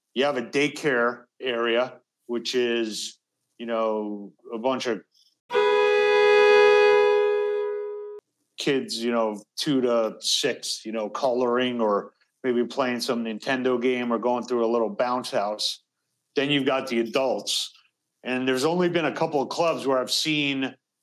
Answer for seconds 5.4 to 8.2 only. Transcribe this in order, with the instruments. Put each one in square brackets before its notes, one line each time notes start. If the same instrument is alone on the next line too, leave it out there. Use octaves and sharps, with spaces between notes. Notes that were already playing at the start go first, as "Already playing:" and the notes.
[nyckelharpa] G#4 B4